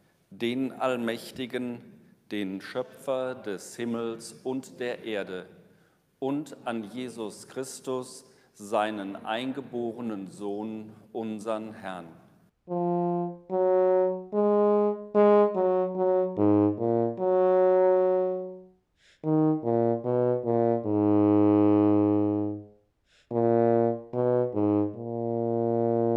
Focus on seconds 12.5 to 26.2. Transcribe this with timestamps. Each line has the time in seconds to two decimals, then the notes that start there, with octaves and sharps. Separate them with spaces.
12.70 F3
13.51 F#3
14.34 G#3
15.15 G#3
15.56 F#3
15.96 F#3
16.38 G#2
16.78 A#2
17.19 F#3
19.24 D#3
19.64 A#2
20.04 B2
20.45 A#2
20.86 G#2
23.32 A#2
24.13 B2
24.54 G#2
24.95 A#2